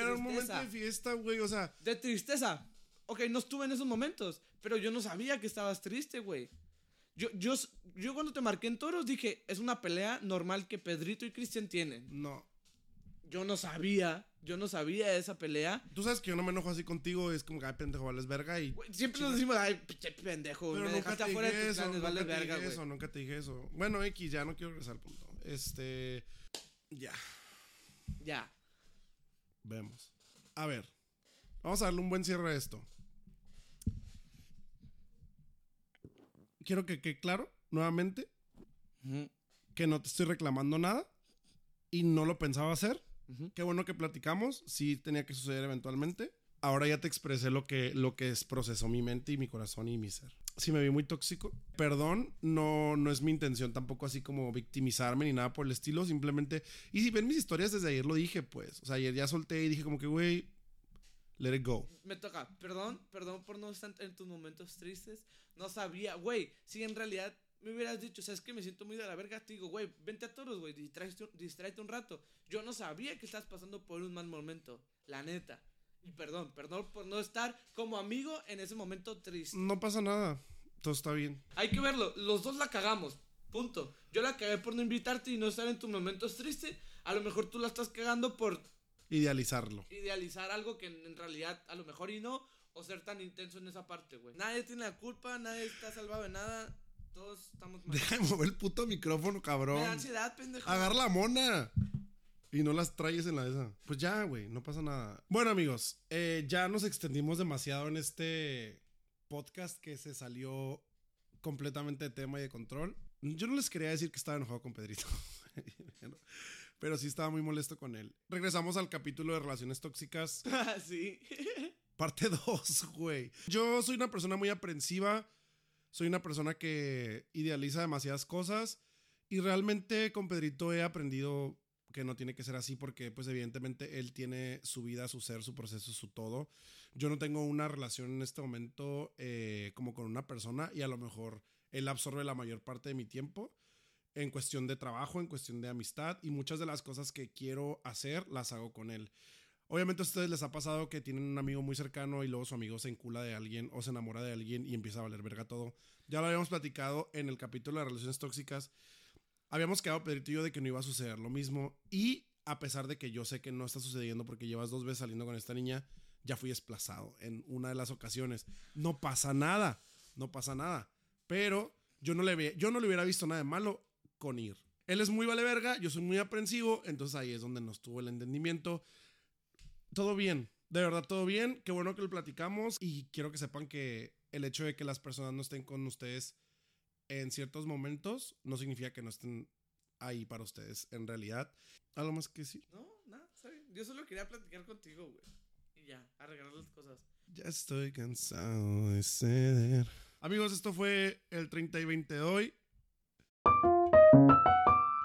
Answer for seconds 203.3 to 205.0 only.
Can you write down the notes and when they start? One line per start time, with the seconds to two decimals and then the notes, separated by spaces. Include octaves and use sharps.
203.46 D6
203.63 F4
203.93 D#5
204.13 C#3
204.29 E6
204.46 F#5
204.67 D6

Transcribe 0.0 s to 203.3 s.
Era un momento de fiesta, güey, o sea. De tristeza. Ok, no estuve en esos momentos, pero yo no sabía que estabas triste, güey. Yo, yo, yo cuando te marqué en toros dije, es una pelea normal que Pedrito y Cristian tienen. No. Yo no sabía, yo no sabía de esa pelea. Tú sabes que yo no me enojo así contigo, es como que, ay, pendejo, vales verga y... Siempre nos decimos, ay, pinche pendejo, Pero me nunca dejaste te afuera dije de tus planes, nunca vale te verga, güey. eso, nunca te dije eso. Bueno, X, ya no quiero regresar al punto. Este... Ya, Ya. vemos. A ver, vamos a darle un buen cierre a esto. Quiero que quede claro, nuevamente, que no te estoy reclamando nada y no lo pensaba hacer. Qué bueno que platicamos, sí tenía que suceder eventualmente. Ahora ya te expresé lo que, lo que es procesó mi mente y mi corazón y mi ser. Sí me vi muy tóxico. Perdón, no, no es mi intención tampoco así como victimizarme ni nada por el estilo. Simplemente... Y si ven mis historias desde ayer lo dije, pues. O sea, ayer ya solté y dije como que, güey, let it go. Me toca, perdón, perdón por no estar en tus momentos tristes. No sabía, güey, si en realidad me hubieras dicho, sabes que me siento muy de la verga, te digo, güey, vente a toros, güey, distráete, distráete un rato. Yo no sabía que estás pasando por un mal momento, la neta. Y perdón, perdón por no estar como amigo en ese momento triste. No pasa nada. Todo está bien. Hay que verlo, los dos la cagamos. Punto. Yo la cagué por no invitarte y no estar en tus momentos tristes. A lo mejor tú la estás cagando por Idealizarlo. idealizar algo que en en realidad a lo mejor y no, o ser tan intenso en esa parte, güey. Nadie tiene la culpa, nadie está salvado de nada, todos estamos mal. Deja de mover el puto micrófono, cabrón. Me da ansiedad, pendejo. Agarra la mona. Y no las traes en la esa. Pues ya, güey, no pasa nada. Bueno, amigos, eh, ya nos extendimos demasiado en este podcast que se salió completamente de tema y de control. Yo no les quería decir que estaba enojado con Pedrito. Pero sí estaba muy molesto con él. Regresamos al capítulo de relaciones tóxicas. sí. Parte 2, güey. Yo soy una persona muy aprensiva. Soy una persona que idealiza demasiadas cosas. Y realmente con Pedrito he aprendido que no tiene que ser así porque pues evidentemente él tiene su vida, su ser, su proceso, su todo. Yo no tengo una relación en este momento eh, como con una persona y a lo mejor él absorbe la mayor parte de mi tiempo en cuestión de trabajo, en cuestión de amistad y muchas de las cosas que quiero hacer las hago con él. Obviamente a ustedes les ha pasado que tienen un amigo muy cercano y luego su amigo se encula de alguien o se enamora de alguien y empieza a valer verga todo. Ya lo habíamos platicado en el capítulo de relaciones tóxicas. Habíamos quedado Pedrito y yo de que no iba a suceder lo mismo y a pesar de que yo sé que no está sucediendo porque llevas dos veces saliendo con esta niña, ya fui desplazado en una de las ocasiones. No pasa nada, no pasa nada. Pero yo no le, ve, yo no le hubiera visto nada de malo con ir. Él es muy vale verga, yo soy muy aprensivo, entonces ahí es donde nos tuvo el entendimiento. Todo bien, de verdad todo bien, qué bueno que lo platicamos y quiero que sepan que el hecho de que las personas no estén con ustedes en ciertos momentos no significa que no estén ahí para ustedes en realidad. Algo más que sí. No, nada, está bien. Yo solo quería platicar contigo, güey. Y ya, arreglar las cosas. Ya estoy cansado de ceder. Amigos, esto fue el 30 y 20 de hoy.